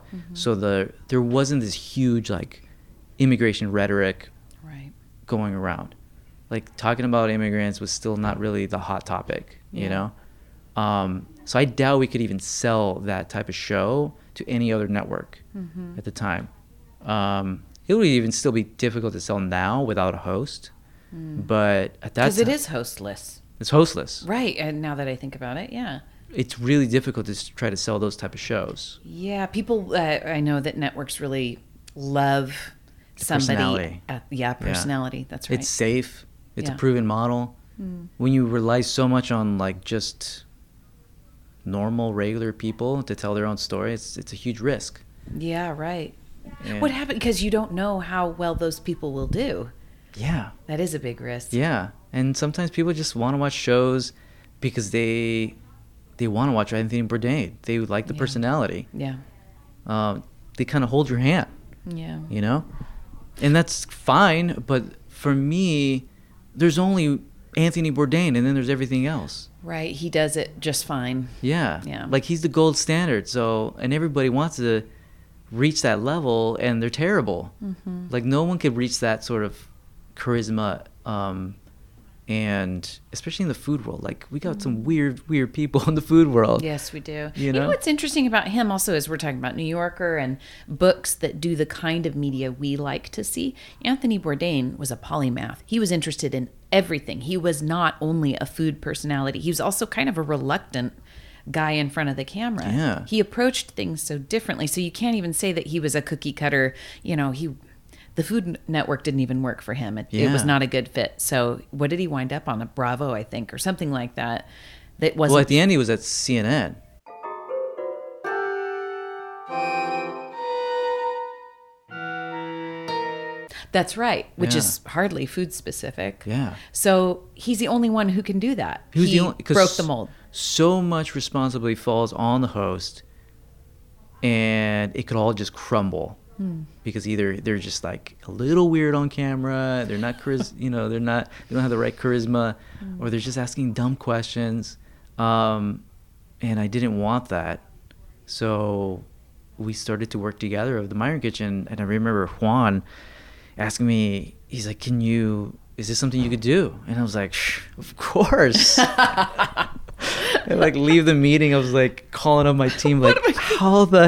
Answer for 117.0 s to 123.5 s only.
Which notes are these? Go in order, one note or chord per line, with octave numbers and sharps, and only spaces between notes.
A4 F5 A5
F#4 G#4 D#5 G5 A#5 D#6
G4 A4 B4 C5
F4 F#4 B4 C5 D5 F#5
G4 A4 F#5 G#5
E3 F3 C4 G5 D#7
B4 A#5
E3 F#5 F6
E4 A#5
A#4 D#5 A#5